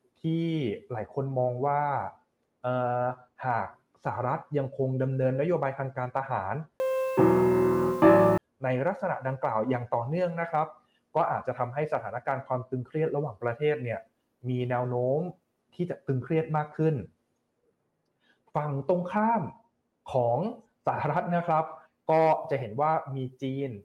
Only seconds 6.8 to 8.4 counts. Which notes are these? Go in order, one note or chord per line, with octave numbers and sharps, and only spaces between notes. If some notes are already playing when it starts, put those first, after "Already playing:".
Already playing: C5
E1 E2 B2 F#3
A1 A2 F#3 D5